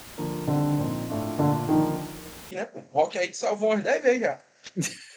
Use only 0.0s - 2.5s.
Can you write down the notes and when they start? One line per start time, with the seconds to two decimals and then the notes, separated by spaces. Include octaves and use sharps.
0.18 D3 F3 A#3
0.48 D3 D#3 G3 C4
0.78 A#2 F3 C4 D#4
1.09 A2 A3 D4 F4
1.38 A#2 D3 A3 D4 F4
1.69 D3 D#3 F3 A#3 D#4